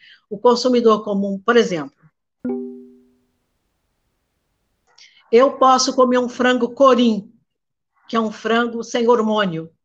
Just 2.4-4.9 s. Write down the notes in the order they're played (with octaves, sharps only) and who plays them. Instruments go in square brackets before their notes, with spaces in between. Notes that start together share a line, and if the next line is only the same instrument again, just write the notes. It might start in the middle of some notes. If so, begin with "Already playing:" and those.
[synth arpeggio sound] B3 G4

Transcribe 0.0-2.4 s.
O consumidor comum, por exemplo,